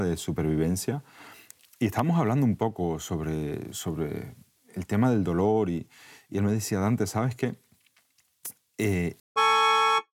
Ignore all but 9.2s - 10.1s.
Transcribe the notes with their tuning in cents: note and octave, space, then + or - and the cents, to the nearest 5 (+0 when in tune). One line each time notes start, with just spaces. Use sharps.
A4 +20 G#5 +5 C#6 +0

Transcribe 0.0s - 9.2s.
de supervivencia y estábamos hablando un poco sobre, sobre el tema del dolor y, él me decía, Dante, ¿sabes qué? eh,